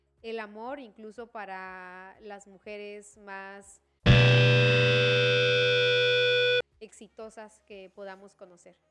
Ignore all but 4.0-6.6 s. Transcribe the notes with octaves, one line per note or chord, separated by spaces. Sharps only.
B2 A#3 B4 D5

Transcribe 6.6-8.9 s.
exitosas que podamos conocer.